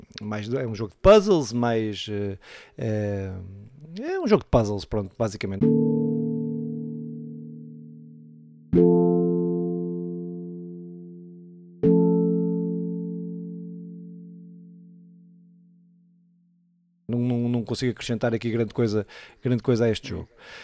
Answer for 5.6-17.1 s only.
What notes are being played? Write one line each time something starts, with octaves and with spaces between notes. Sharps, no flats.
D#3 A#3 C#4 A4
F3 C4 F4 A4
F3 A3 C#4 A4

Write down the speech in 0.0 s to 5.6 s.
mais, é um jogo de puzzles, mais é um jogo de puzzles, pronto, basicamente.